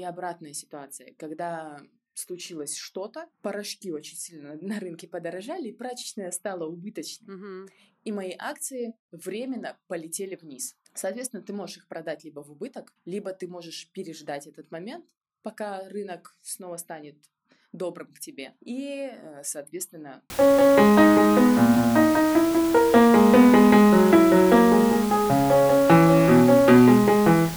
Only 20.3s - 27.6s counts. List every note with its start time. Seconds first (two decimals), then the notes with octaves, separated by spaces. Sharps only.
20.39 C#4
20.58 C#4
20.77 G#3
20.97 D#4
21.17 G#3
21.37 B3
21.57 A#2
21.76 A#2
21.95 D#4
22.15 D#4
22.35 E4
22.54 E4
22.74 A#4
22.94 A#3
23.14 G#3
23.34 B3
23.54 G#3
23.72 G#3
23.92 F#3
24.13 E4
24.32 F#3
24.52 A#3
24.72 G#3
24.91 G#3
25.11 G#4
25.30 C#3
25.50 C#4
25.69 C#4
25.90 E3
26.09 C#4
26.28 B2
26.48 C#4
26.68 B2
26.88 G#3
27.08 G#3
27.26 E3